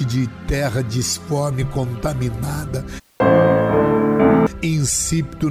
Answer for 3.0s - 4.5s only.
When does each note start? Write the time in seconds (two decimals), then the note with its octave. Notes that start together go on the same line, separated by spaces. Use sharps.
3.20 A1 A2 E3 C5
3.69 D2 D3
4.20 D2 C3 E3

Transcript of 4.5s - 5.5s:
insípido,